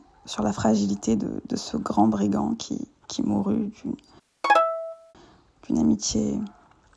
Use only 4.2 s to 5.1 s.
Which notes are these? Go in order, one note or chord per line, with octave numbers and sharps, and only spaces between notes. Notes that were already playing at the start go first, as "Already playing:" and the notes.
C#6
G#5
E5